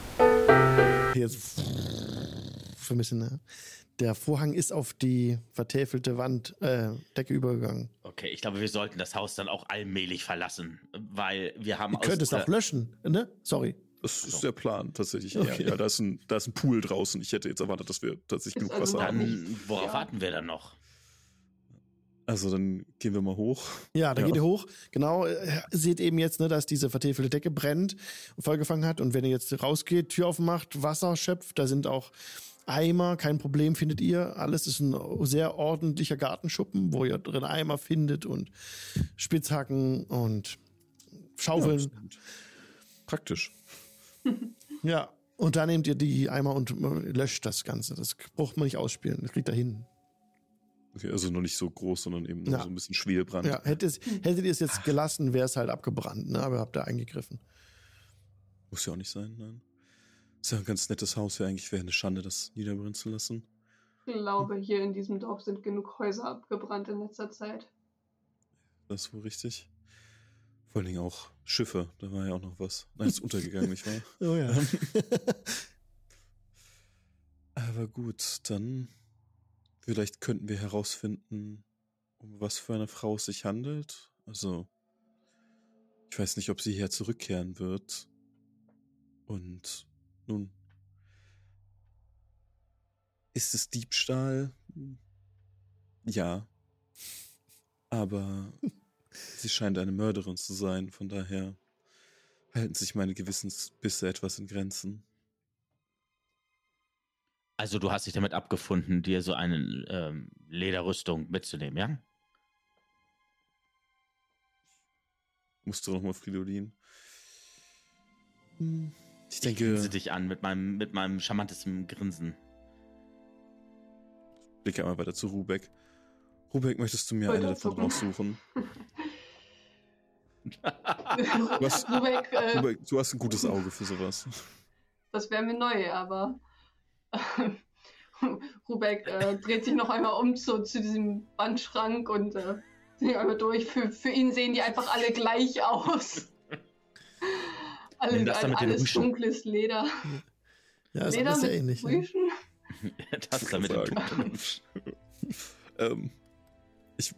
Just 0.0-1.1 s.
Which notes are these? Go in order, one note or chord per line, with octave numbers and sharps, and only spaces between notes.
B3 A4
C3 G4
B3 G4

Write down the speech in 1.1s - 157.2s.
jetzt so ein bisschen, ne? Der Vorhang ist auf die vertäfelte Wand, äh, Decke übergegangen. Okay, ich glaube, wir sollten das Haus dann auch allmählich verlassen, weil wir haben Ihr könnt es auch löschen, ne? Sorry. Das ist der Plan tatsächlich. Okay. Ja, ja, da ist ein, da ist ein Pool draußen. Ich hätte jetzt erwartet, dass wir tatsächlich genug also Wasser haben. dann, worauf Ja. warten wir dann noch? Also dann gehen wir mal hoch. Ja, da Ja. geht ihr hoch. Genau, äh, seht eben jetzt, ne, dass diese vertäfelte Decke brennt und vollgefangen hat. Und wenn ihr jetzt rausgeht, Tür aufmacht, Wasser schöpft, da sind auch Eimer, kein Problem, findet ihr. Alles ist ein sehr ordentlicher Gartenschuppen, wo ihr drin Eimer findet und Spitzhacken und Schaufeln. Ja, Praktisch. Ja, und da nehmt ihr die Eimer und löscht das Ganze. Das braucht man nicht ausspielen. Das kriegt da hin. Okay, also noch nicht so groß, sondern eben nur Ja. so ein bisschen Schwelbrand. Ja, hättet, hättet ihr es jetzt gelassen, wäre es halt abgebrannt, ne? Aber habt ihr eingegriffen. Muss ja auch nicht sein, nein. Ist ja ein ganz nettes Haus, ja eigentlich wäre eine Schande, das niederbrennen zu lassen. Ich glaube, hier in diesem Dorf sind genug Häuser abgebrannt in letzter Zeit. Das ist wohl richtig. Vor allen Dingen auch Schiffe, da war ja auch noch was. Nein, ist untergegangen, nicht wahr? Oh ja. Aber gut, dann vielleicht könnten wir herausfinden, um was für eine Frau es sich handelt. Also, ich weiß nicht, ob sie hier zurückkehren wird. Und nun, ist es Diebstahl? Ja. Aber sie scheint eine Mörderin zu sein, von daher halten sich meine Gewissensbisse etwas in Grenzen. Also du hast dich damit abgefunden, dir so eine ähm, Lederrüstung mitzunehmen, ja? Musst du nochmal Fridolin? Hm, Ich Ich denke, grinse dich an mit meinem, mit meinem charmantesten Grinsen. blicke einmal weiter zu Rubek. Rubek, möchtest du mir eine davon zucken. raussuchen? Was? Rubek, äh, Rubek, du hast ein gutes Auge für sowas. das wäre mir neu, aber Rubek äh, dreht sich noch einmal um zu, zu diesem Wandschrank und äh, sieht einmal durch. Für, für ihn sehen die einfach alle gleich aus. Alle, Nimm das da mit den alles Rüschen. dunkles Leder. Ja, ist Leder alles sehr mit ähnlich. Ne? Rüschen. das da mit dem ähm,